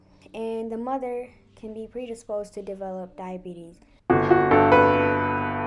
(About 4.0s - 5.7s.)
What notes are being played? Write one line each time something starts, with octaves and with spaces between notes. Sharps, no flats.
G1 F#4
F#4
G2 A4
B4